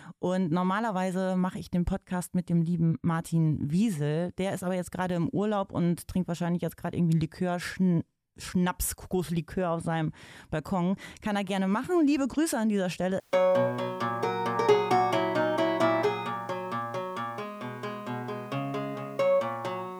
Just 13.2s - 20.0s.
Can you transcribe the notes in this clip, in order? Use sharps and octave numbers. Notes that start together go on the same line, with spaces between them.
F#3 C#5
B2
F#3
A#2
F#3 A#4
A#2
A#4
F#3 G#4
A#2 F#4
F#3 E4
A#2 D#4
F#3 E4
A#2 E4
F#3 G#4
A#2
F#3
A#2
F#3
A#2
G#3
B2
G#3
B2
G#3
C#3
G#3
C#3
F#3 C#5
A#2
F#3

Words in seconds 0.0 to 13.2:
und normalerweise mache ich den Podcast mit dem lieben Martin Wiesel. Der ist aber jetzt gerade im Urlaub und trinkt wahrscheinlich jetzt gerade irgendwie Likör, Schnaps, Kokoslikör auf seinem Balkon. Kann er gerne machen. Liebe Grüße an dieser Stelle.